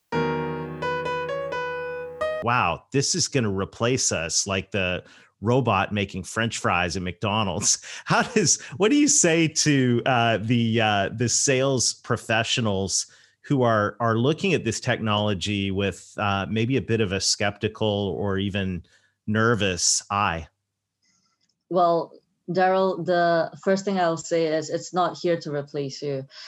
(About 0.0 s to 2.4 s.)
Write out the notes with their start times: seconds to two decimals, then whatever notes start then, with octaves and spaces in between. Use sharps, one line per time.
0.12 E2 D#3 F#3 A#4
0.82 B4
1.05 B4
1.29 C#5
1.52 B4
2.21 D#5